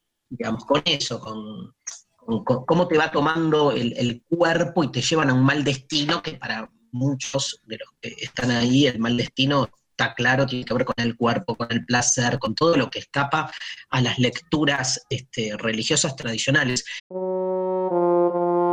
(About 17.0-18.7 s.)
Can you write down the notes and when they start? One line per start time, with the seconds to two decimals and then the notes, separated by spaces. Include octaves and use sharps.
17.12 F#3
17.91 F3
18.30 F3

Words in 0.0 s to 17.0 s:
digamos, con eso, con, cómo te va tomando el, el, cuerpo y te llevan a un mal destino que para muchos de los que están ahí, el mal destino está claro, tiene que ver con el cuerpo, con el placer, con todo lo que escapa a las lecturas este, religiosas tradicionales.